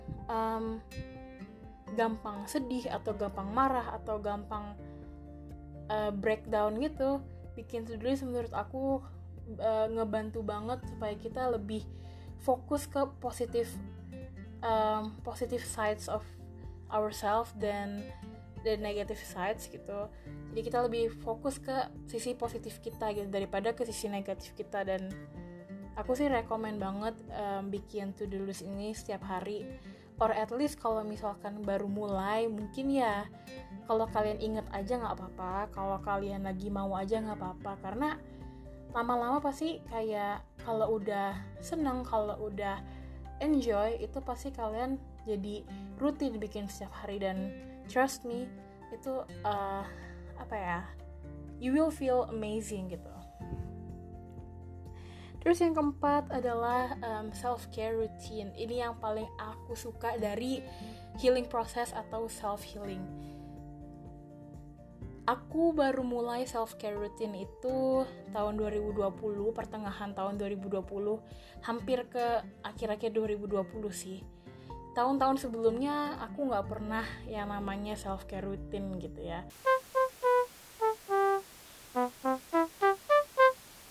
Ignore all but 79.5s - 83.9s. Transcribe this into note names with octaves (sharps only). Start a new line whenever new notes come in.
C5
C5
B4
A4
G4
B3
C4
E4
G4
D5
C5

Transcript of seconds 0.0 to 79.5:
um, gampang sedih atau gampang marah atau gampang uh, breakdown gitu bikin to do list menurut aku uh, ngebantu banget supaya kita lebih fokus ke positif um, positive sides of ourselves dan dan negative sides gitu. Jadi kita lebih fokus ke sisi positif kita gitu daripada ke sisi negatif kita. Dan aku sih rekomend banget um, bikin to do list ini setiap hari or at least kalau misalkan baru mulai mungkin ya kalau kalian inget aja nggak apa-apa kalau kalian lagi mau aja nggak apa-apa. Karena lama-lama pasti kayak kalau udah seneng kalau udah enjoy itu pasti kalian jadi rutin bikin setiap hari. Dan trust me itu uh, apa ya you will feel amazing gitu Terus yang keempat adalah um, self care routine. Ini yang paling aku suka dari healing process atau self healing. Aku baru mulai self care routine itu tahun 2020, pertengahan tahun 2020, hampir ke akhir-akhir 2020 sih. Tahun-tahun sebelumnya aku nggak pernah yang namanya self care routine gitu ya.